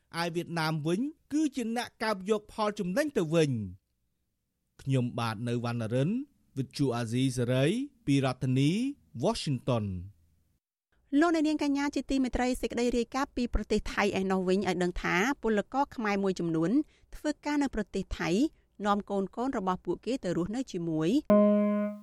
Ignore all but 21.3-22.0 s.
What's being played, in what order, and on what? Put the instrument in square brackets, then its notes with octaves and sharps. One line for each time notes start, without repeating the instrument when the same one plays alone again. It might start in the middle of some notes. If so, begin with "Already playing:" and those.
Already playing: [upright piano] G#3